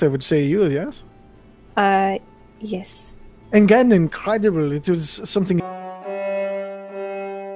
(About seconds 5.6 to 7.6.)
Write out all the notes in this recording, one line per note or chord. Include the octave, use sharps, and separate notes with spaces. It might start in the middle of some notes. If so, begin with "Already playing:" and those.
Already playing: F#3
G3
G3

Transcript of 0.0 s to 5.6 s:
I would say you. Yes. Uh, yes. Again, incredible. It was something